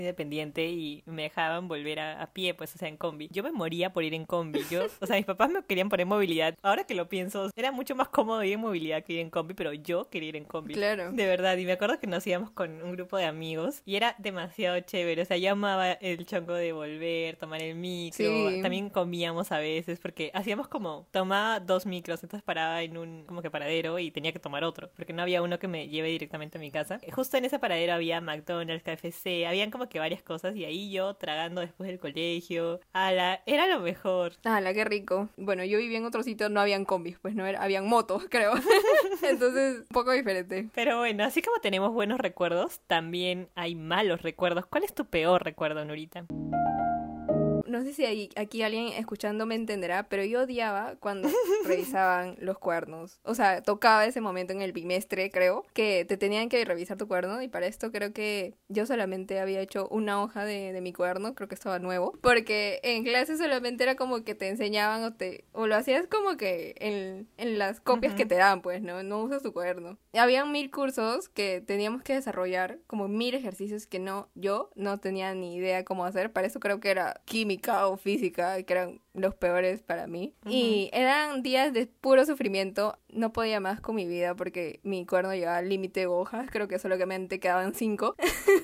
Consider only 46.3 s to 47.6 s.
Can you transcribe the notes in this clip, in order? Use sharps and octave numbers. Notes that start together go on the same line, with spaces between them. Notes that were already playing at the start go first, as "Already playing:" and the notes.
Already playing: D#2 D#3 A#3 C#4
F5
G5
F5
D#2 D#3 G#3 D#5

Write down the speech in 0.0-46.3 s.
independiente y me dejaban volver a, a pie, pues, o sea, en combi. Yo me moría por ir en combi. Yo, o sea, mis papás me querían poner movilidad. Ahora que lo pienso, era mucho más cómodo ir en movilidad que ir en combi, pero yo quería ir en combi. Claro. De verdad, y me acuerdo que nos íbamos con un grupo de amigos y era demasiado chévere. O sea, yo amaba el chongo de volver, tomar el micro. Sí. También comíamos a veces porque hacíamos como, tomaba dos micros, entonces paraba en un como que paradero y tenía que tomar otro, porque no había uno que me lleve directamente a mi casa. Justo en ese paradero había McDonald's, KFC, habían como que varias cosas y ahí yo tragando después del colegio. Ala, era lo mejor. la qué rico. Bueno, yo vivía en otro sitio, no habían combis, pues no era, habían motos, creo. Entonces, un poco diferente. Pero bueno, así como tenemos buenos recuerdos, también hay malos recuerdos. ¿Cuál es tu peor recuerdo, Norita?